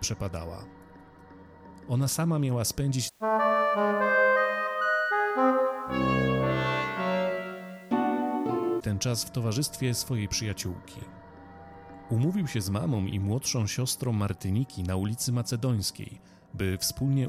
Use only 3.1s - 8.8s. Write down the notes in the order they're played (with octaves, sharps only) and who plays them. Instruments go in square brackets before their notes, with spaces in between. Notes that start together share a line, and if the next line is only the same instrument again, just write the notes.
[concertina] A3
D5
G#3
C5
D#5
F#6
G#4
C4
[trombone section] C2 [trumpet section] C#5
[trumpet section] A3 D4
[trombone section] F#3 [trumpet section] A#3 E5 F5
[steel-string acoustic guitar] B3 D4 F#4 F#5 A5
F4 A4